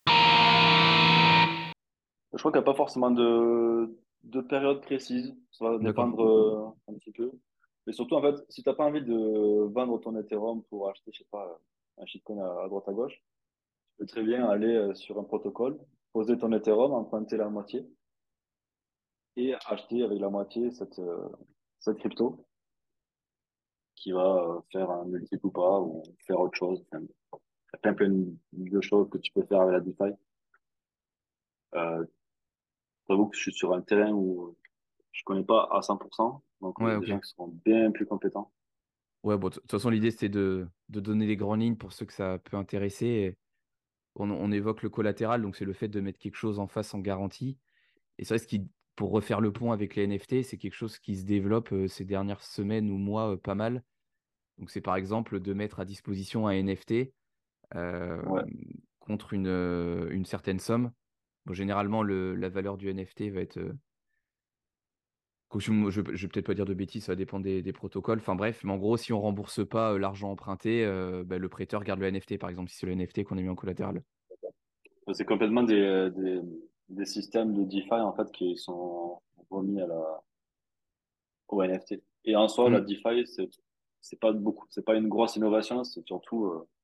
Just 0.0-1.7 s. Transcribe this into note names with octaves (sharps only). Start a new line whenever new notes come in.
E3 A#4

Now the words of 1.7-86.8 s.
je crois qu'il n'y a pas forcément de, de période précise. Ça va dépendre euh, un petit peu. Mais surtout, en fait, si t'as pas envie de vendre ton Ethereum pour acheter, je sais pas, un shitcoin à, à droite à gauche, tu peux très bien aller euh, sur un protocole, poser ton Ethereum, emprunter la moitié et acheter avec la moitié cette, euh, cette crypto qui va faire un multiple ou pas, ou faire autre chose. Enfin, il y a plein, plein de choses que tu peux faire avec la DeFi. Euh, j'avoue que je suis sur un terrain où je connais pas à 100%, donc euh, Ouais, des gens qui seront bien plus compétents. Ouais, bon, de toute façon, l'idée, c'était de, de donner les grandes lignes pour ceux que ça peut intéresser. Et on, on évoque le collatéral, donc c'est le fait de mettre quelque chose en face en garantie. Et c'est vrai, ce qui, pour refaire le pont avec les NFT, c'est quelque chose qui se développe euh, ces dernières semaines ou mois euh, pas mal. Donc, c'est par exemple de mettre à disposition un NFT euh, Ouais, contre une, une certaine somme. Bon, généralement, le, la valeur du NFT va être. euh, je ne vais peut-être pas dire de bêtises, ça va dépendre des, des protocoles. Enfin bref, mais en gros, si on rembourse pas euh, l'argent emprunté, euh, bah, le prêteur garde le NFT, par exemple, si c'est le NFT qu'on a mis en collatéral. c'est complètement des, des, des systèmes de DeFi en fait qui sont remis à la, au NFT. Et en soi, la Hmm. DeFi, c'est c'est pas beaucoup, c'est pas une grosse innovation, c'est surtout euh,